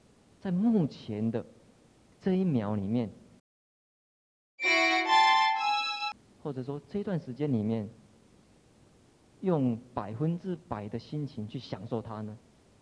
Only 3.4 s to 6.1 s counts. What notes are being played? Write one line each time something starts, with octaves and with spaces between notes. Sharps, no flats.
E4 F#4 F#5 A#6 C7 D7
G5 A5 C6 A6
G#5 E6